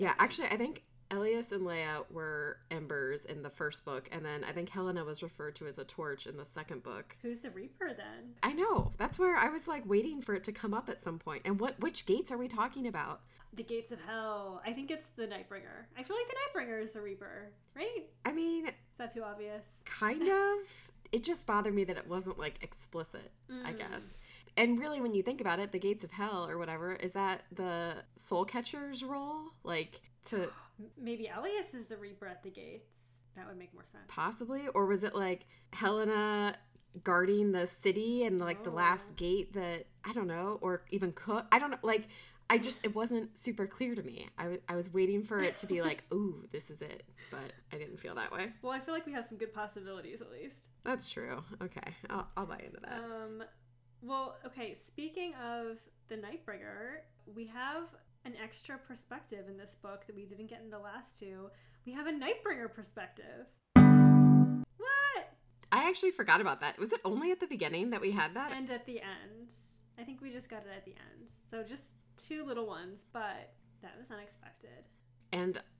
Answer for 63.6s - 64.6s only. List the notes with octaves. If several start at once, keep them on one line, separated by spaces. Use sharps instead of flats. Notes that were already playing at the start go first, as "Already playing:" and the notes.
D3 D#3 G3 B3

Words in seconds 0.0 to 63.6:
Yeah, actually, I think Elias and Laia were embers in the first book, and then I think Helena was referred to as a torch in the second book. Who's the Reaper then? I know. That's where I was like waiting for it to come up at some point. And what which gates are we talking about? The Gates of Hell. I think it's the Nightbringer. I feel like the Nightbringer is the Reaper, right? I mean, Is that too obvious? kind of. It just bothered me that it wasn't like explicit, I Mm. guess. And really, when you think about it, the gates of hell or whatever, is that the soul catcher's role? Like to Maybe Elias is the Reaper at the gates. That would make more sense. possibly or was it like helena guarding the city and like the Oh. last gate that i don't know or even cook i don't know like i just it wasn't super clear to me I w- I was waiting for it to be like ooh this is it but i didn't feel that way Well, I feel like we have some good possibilities at least. that's true okay i'll, I'll buy into that Um, well, okay, speaking of the Nightbringer, we have an extra perspective in this book that we didn't get in the last two. We have a Nightbringer perspective.